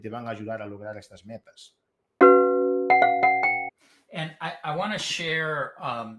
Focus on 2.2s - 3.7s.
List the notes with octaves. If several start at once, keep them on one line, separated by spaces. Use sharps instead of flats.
C#4 F#4 B4 F5
F#5
F5
F#5
G5